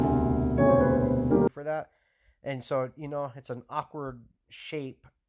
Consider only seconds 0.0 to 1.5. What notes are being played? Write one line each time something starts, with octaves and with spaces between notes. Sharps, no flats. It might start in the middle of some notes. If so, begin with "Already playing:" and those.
Already playing: E1 D2 C3
E1 D2 C3 C#5
C5
B4
C5
D#3 G3 A#3 A#4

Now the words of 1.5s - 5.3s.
for that. And so, you know, it's an awkward shape